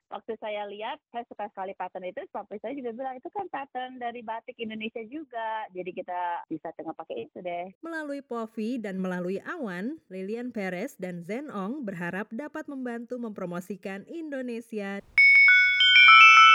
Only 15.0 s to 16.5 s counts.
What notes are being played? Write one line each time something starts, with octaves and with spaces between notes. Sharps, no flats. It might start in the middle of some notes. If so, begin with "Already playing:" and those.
C#7
C#7
F#6
G7
D7
E6
E7
E6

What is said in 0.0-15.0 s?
Waktu saya lihat, saya suka sekali pattern itu, sampai saya juga bilang itu kan pattern dari batik Indonesia juga. Jadi kita bisa tengah pakai itu deh. Melalui Povi dan melalui Awan, Lilian Perez dan Zen Ong berharap dapat membantu mempromosikan Indonesia